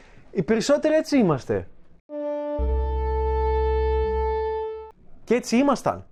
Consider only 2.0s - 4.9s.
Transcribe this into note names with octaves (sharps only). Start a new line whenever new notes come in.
D4
C2 A4